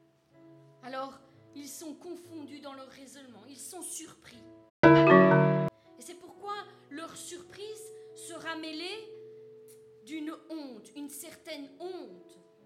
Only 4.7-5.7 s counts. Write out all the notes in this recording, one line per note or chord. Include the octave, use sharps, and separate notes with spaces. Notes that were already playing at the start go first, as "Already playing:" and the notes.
D3 E4
F#3 C#4 F#4
D3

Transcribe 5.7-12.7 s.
Et c'est pourquoi leur surprise sera mêlée d'une honte, une certaine honte,